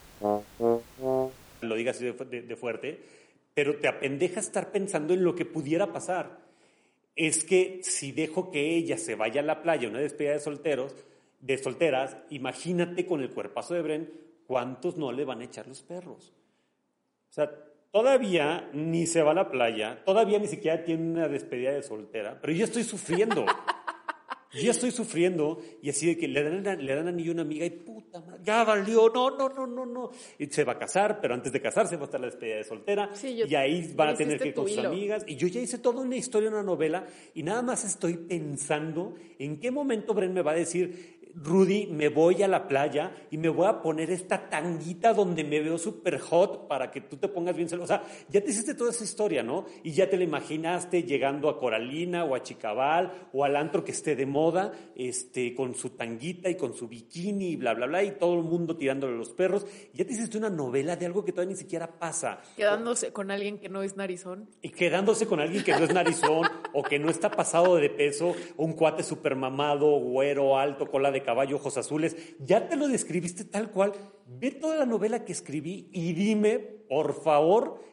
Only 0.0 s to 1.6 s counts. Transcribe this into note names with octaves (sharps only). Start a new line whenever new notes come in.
G#2
A#2
C3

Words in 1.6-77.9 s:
lo diga así de, de- de fuerte, pero te apendeja estar pensando en lo que pudiera pasar. Es que si dejo que ella se vaya a la playa, una despedida de solteros, de solteras, imagínate con el cuerpazo de Bren, ¿cuántos no le van a echar los perros? O sea, todavía ni se va a la playa, todavía ni siquiera tiene una despedida de soltera, pero yo estoy sufriendo. Yo estoy sufriendo y así de que le dan, le dan anillo a una amiga y puta madre, ya valió, no, no, no, no, no. Y se va a casar, pero antes de casarse va a estar la despedida de soltera Sí, yo- y ahí van a tener hiciste que ir con sus hilo. amigas. Y yo ya hice toda una historia, una novela y nada más estoy pensando en qué momento Bren me va a decir, Rudy, me voy a la playa y me voy a poner esta tanguita donde me veo súper hot para que tú te pongas bien celoso. O sea, ya te hiciste toda esa historia, ¿no? Y ya te la imaginaste llegando a Coralina o a Chicabal o al antro que esté de moda, este, con su tanguita y con su bikini y bla, bla, bla, y todo el mundo tirándole los perros. Ya te hiciste una novela de algo que todavía ni siquiera pasa. Quedándose con alguien que no es narizón. Y quedándose con alguien que no es narizón o que no está pasado de peso, un cuate super mamado, güero, alto, cola de caballo, ojos azules. Ya te lo describiste tal cual. Ve toda la novela que escribí y dime, por favor,